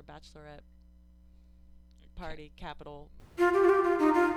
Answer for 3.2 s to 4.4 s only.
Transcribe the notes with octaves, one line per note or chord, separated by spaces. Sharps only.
F4
G4
F4
G4
F4
D#4
F4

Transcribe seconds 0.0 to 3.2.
bachelorette party capital